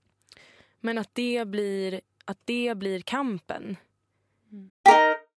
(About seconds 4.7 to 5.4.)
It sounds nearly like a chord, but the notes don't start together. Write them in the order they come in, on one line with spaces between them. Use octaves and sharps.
G4 A#4 D#4